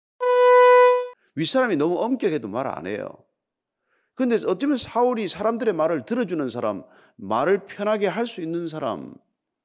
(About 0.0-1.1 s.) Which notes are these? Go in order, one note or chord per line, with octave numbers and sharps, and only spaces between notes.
B4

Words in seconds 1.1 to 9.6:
윗사람이 너무 엄격해도 말 안 해요. 근데 어쩌면 사울이 사람들의 말을 들어주는 사람, 말을 편하게 할 수 있는 사람,